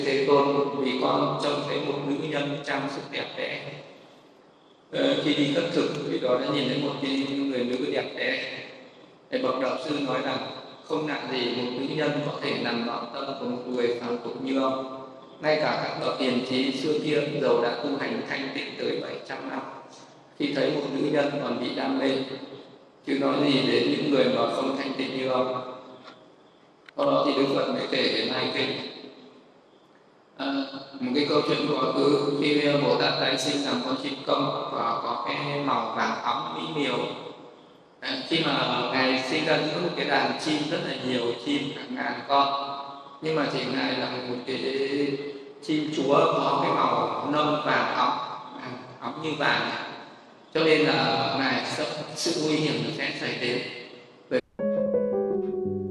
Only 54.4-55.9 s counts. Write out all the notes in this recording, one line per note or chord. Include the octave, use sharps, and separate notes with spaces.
G#3 C#5
G#3 C5
C5
G#3 B4
G#3 G4
G3 F#4
G3
F#4
G2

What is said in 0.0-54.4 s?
thế tôn vì con trông thấy một nữ nhân trang sức đẹp đẽ. Ờ, khi đi khất thực thì đó đã nhìn thấy một cái người nữ đẹp đẽ. Thì bậc đạo sư nói rằng không nặng gì một nữ nhân có thể nằm vào tâm của một người phàm tục như ông ngay cả các bậc hiền trí xưa kia dầu đã tu hành thanh tịnh tới 700 năm. Khi thấy một nữ nhân còn bị đam mê chứ nói gì đến những người mà không thanh tịnh như ông? Sau đó thì đức phật mới kể đến hai kinh. À, một cái câu chuyện của cứ khi bồ tát tái sinh làm con chim công và có cái màu vàng óng mỹ miều. À, khi mà ngài sinh ra những một cái đàn chim rất là nhiều chim cả ngàn con nhưng mà thì ngài là một cái chim chúa có cái màu nâu vàng óng à, óng như vàng cho nên là ngài sợ sự nguy hiểm sẽ xảy đến. Bởi